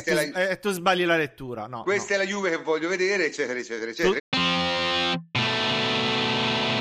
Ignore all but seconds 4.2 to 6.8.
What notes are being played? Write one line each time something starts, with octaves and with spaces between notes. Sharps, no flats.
F3 C4
B2 A3